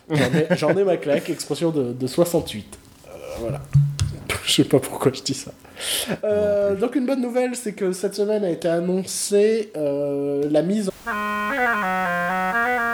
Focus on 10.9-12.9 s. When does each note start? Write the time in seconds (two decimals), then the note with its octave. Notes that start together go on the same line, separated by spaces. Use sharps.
11.07 A#3
11.12 G#3
11.50 C#4
11.57 B3
11.66 A#3
11.74 G#3
11.82 F#3
12.05 F3
12.29 F#3
12.52 A#3
12.65 B3
12.78 A#3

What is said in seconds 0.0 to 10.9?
J'en ai, ma claque, expression de, de 68. Euh, voilà. Je sais pas pourquoi je dis ça. Euh, donc une bonne nouvelle, c'est que cette semaine a été annoncée euh, la mise